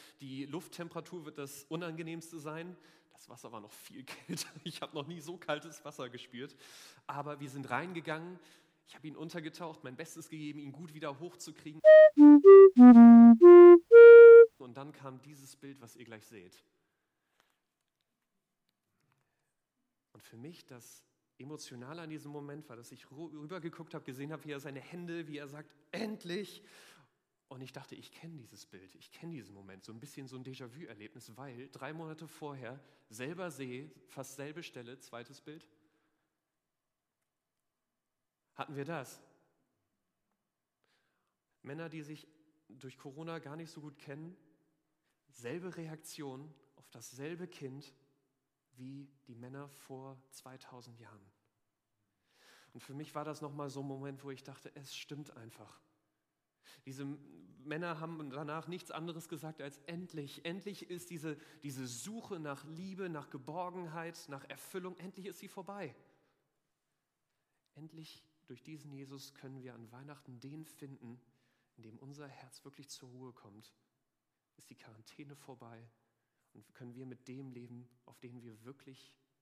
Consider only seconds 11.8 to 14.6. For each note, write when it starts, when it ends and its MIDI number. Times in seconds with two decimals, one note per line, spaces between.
11.85 12.06 75
12.18 12.35 62
12.45 12.65 67
12.77 12.93 59
12.94 13.31 58
13.41 13.73 65
13.92 14.41 70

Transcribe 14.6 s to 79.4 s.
Und dann kam dieses Bild, was ihr gleich seht. Und für mich das Emotionale an diesem Moment war, dass ich rübergeguckt habe, gesehen habe, wie er seine Hände, wie er sagt, endlich. Und ich dachte, ich kenne dieses Bild, ich kenne diesen Moment, so ein bisschen so ein Déjà-vu-Erlebnis, weil drei Monate vorher, selber See, fast selbe Stelle, zweites Bild, hatten wir das. Männer, die sich durch Corona gar nicht so gut kennen, selbe Reaktion auf dasselbe Kind wie die Männer vor 2000 Jahren. Und für mich war das nochmal so ein Moment, wo ich dachte, es stimmt einfach. Diese Männer haben danach nichts anderes gesagt als endlich, endlich ist diese, diese Suche nach Liebe, nach Geborgenheit, nach Erfüllung, endlich ist sie vorbei. Endlich durch diesen Jesus können wir an Weihnachten den finden, in dem unser Herz wirklich zur Ruhe kommt. Ist die Quarantäne vorbei und können wir mit dem leben, auf den wir wirklich